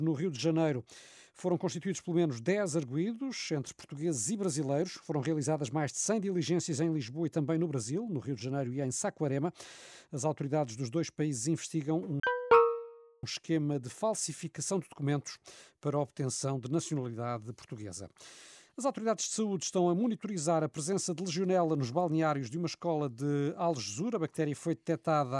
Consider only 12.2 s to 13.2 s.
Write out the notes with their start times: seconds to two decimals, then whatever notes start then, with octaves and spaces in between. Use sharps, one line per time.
12.23 B4 G6
12.51 A#4 C#6 D#6 E6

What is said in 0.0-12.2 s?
no Rio de Janeiro, foram constituídos pelo menos 10 arguídos, entre portugueses e brasileiros. Foram realizadas mais de 100 diligências em Lisboa e também no Brasil, no Rio de Janeiro e em Saquarema. As autoridades dos dois países investigam um